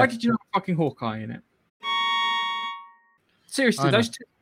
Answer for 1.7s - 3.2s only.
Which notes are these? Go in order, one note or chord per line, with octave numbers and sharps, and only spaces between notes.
A#5 C#6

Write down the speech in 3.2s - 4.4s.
Seriously, those two,